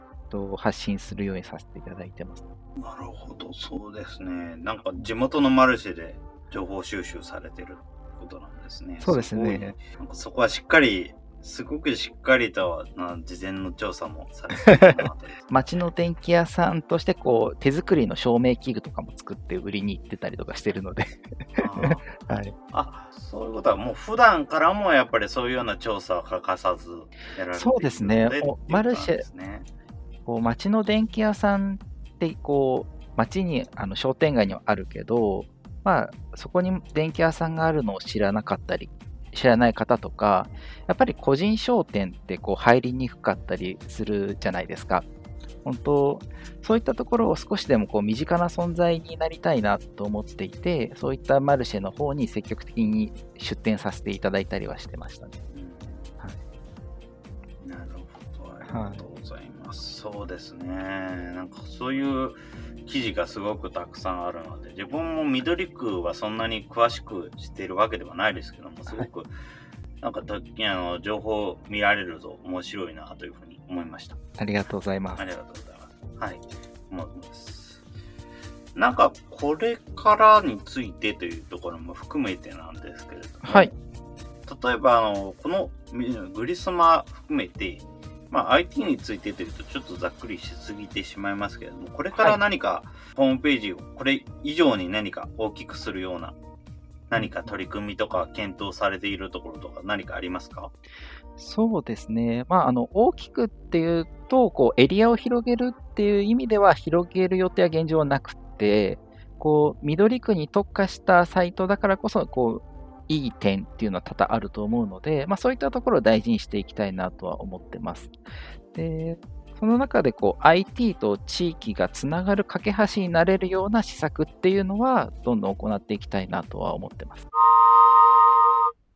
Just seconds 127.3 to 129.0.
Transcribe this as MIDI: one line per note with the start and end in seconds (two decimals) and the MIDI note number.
127.35 128.66 70
127.35 128.66 82
127.35 128.66 84
127.35 128.66 87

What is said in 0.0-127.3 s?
と発信するようにさせていただいてます。なるほど、そうですね。なんか地元のマルシェで情報収集されてることなんですね。そうですねなんかそこはしっかり、すごくしっかりとな事前の調査もされて町の電気屋さんとしてこう手作りの照明器具とかも作って売りに行ってたりとかしてるので、はい、あ、そういうことはもう普段からもやっぱりそういうような調査は欠かさずやられているのでそうですね。っていうことなんですねこう町の電気屋さんってこう町にあの商店街にはあるけど、まあ、そこに電気屋さんがあるのを知らなかったり知らない方とかやっぱり個人商店ってこう入りにくかったりするじゃないですか。本当そういったところを少しでもこう身近な存在になりたいなと思っていてそういったマルシェの方に積極的に出店させていただいたりはしてましたね。なるほど、ありがとうございます。そうですね。なんかそういう記事がすごくたくさんあるので、自分も緑区はそんなに詳しく知っているわけではないですけども、すごく、なんかとあの情報見られると面白いなというふうに思いました。ありがとうございますあり。がとうございます。はい。思います。なんか、これからについてというところも含めてなんですけれども、はい。例えば、あの、このみグリスマ含めて、まあ、IT についてというとちょっとざっくりしすぎてしまいますけれども、これから何か ホームページをこれ以上に何か大きくするような何か取り組みとか検討されているところとか何かありますか？そうですね。まあ、あの、大きくっていうと、こう、エリアを広げるっていう意味では、広げる予定は現状はなくて、こう、緑区に特化したサイトだからこそ、こう、いい点っていうのは多々あると思うので、まあ、そういったところを大事にしていきたいなとは思ってます。で、その中でこう IT と地域がつながる架け橋になれるような施策っていうのはどんどん行っていきたいなとは思ってます。